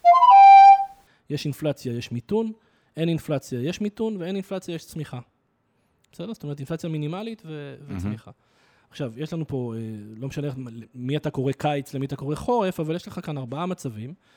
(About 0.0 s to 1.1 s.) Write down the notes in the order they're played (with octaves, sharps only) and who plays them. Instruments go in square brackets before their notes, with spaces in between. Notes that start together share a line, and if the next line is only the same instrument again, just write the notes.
[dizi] F5
C6
B5
G5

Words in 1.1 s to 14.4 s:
יש אינפלציה, יש מיתון, אין אינפלציה, יש מיתון, ואין אינפלציה, יש צמיחה. בסדר? זאת אומרת, אינפלציה מינימלית ו- מהמם. וצמיחה. עכשיו, יש לנו פה, אה, לא משנה מי אתה קורא קיץ, למי אתה קורא חורף, אבל יש לך כאן ארבעה מצבים.